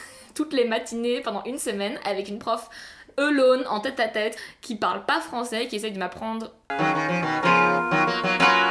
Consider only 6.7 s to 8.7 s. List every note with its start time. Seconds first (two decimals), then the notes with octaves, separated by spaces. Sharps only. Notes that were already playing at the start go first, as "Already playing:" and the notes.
Already playing: C#4 G#4 B4 F5
6.79 D#3 F#3
6.95 D#3
7.09 F3
7.22 B2 D#3
7.43 C#3 F3 B3 F4 A#4
7.91 D#3 F#3
8.07 F#3 A#3
8.24 F#3 A#3
8.39 F#3 A#3 C#4 F4 B4 F#5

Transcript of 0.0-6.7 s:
toutes les matinées pendant une semaine avec une prof alone, en tête à tête, qui parle pas français, qui essaye de m'apprendre